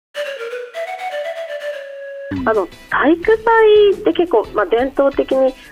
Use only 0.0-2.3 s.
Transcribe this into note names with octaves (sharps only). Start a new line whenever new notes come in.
D5
C#5
A#4
B4
E5
F#5
F#5
D5
E5
E5
D5
D5
C#5